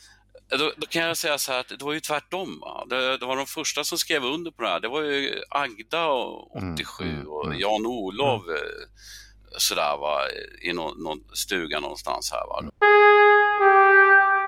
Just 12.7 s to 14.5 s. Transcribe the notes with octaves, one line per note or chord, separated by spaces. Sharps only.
G#4
G4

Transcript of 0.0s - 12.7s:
Då, då, kan jag säga så här att det var ju tvärtom. Det, det, var de första som skrev under på det här. Det var ju Agda 87 mm, mm, och mm. Jan-Olov mm. Sådär va, i någon, någon, stuga någonstans här va, mm.